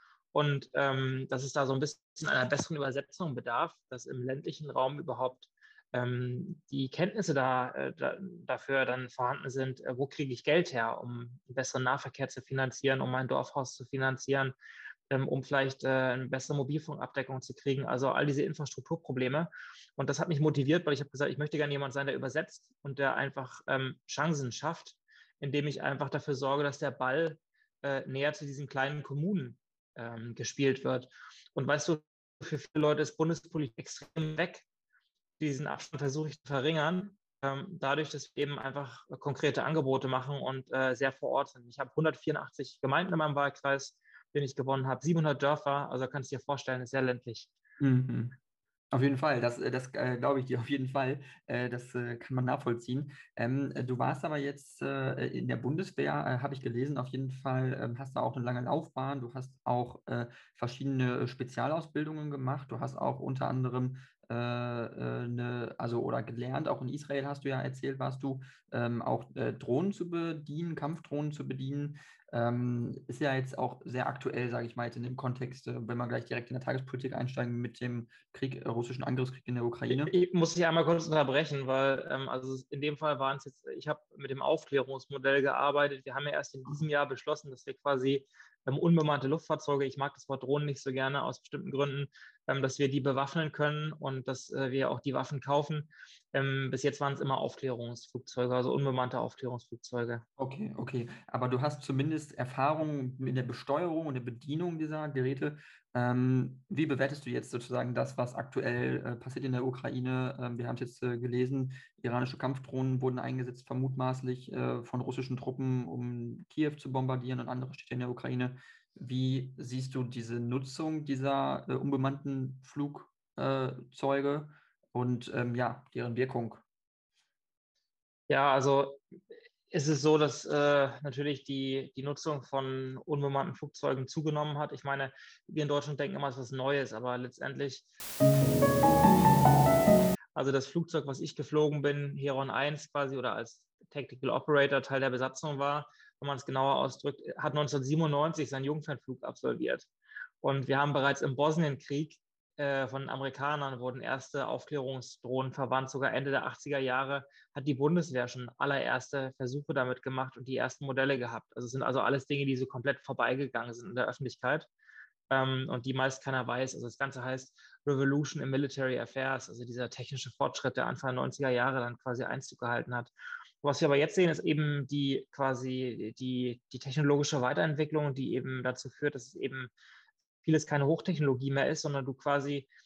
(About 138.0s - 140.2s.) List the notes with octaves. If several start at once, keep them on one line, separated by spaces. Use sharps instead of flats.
C#3 D#5
E1
E1 C#5
D#2 G#5
F#3 A5
C#2 A5
C#2 F#5
C#3 E5
F#3 D#5